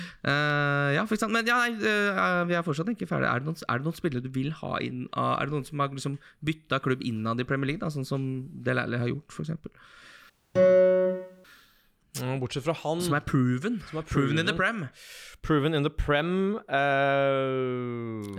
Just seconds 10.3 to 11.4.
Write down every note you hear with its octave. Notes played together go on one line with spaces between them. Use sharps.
F#3